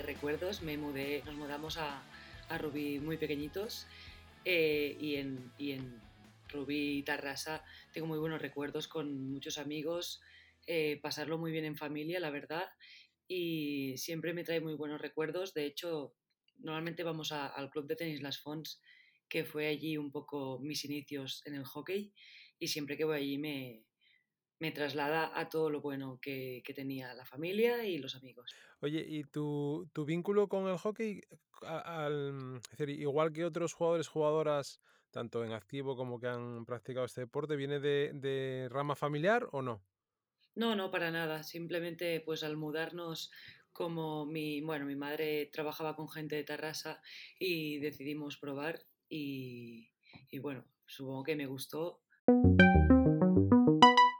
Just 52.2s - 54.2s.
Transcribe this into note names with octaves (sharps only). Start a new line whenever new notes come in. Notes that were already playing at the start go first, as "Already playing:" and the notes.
B3
F#2
F#3 G5
D#2
C4
D#3
F#3
G2
B3
D#3
B3 B5
B5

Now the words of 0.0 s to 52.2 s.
recuerdos. Me mudé, nos mudamos a, a Rubí muy pequeñitos eh, y, en, y en Rubí y Tarrasa tengo muy buenos recuerdos con muchos amigos, eh, pasarlo muy bien en familia, la verdad, y siempre me trae muy buenos recuerdos. De hecho, normalmente vamos a, al club de tenis Las Fonts, que fue allí un poco mis inicios en el hockey, y siempre que voy allí me, me traslada a todo lo bueno que, que, tenía la familia y los amigos. Oye, ¿y tu, tu vínculo con el hockey, al, es decir, igual que otros jugadores, jugadoras, tanto en activo como que han practicado este deporte, viene de, de rama familiar o no? No, no, para nada. Simplemente, pues al mudarnos, como mi, bueno, mi madre trabajaba con gente de Tarrasa y decidimos probar y, y bueno, supongo que me gustó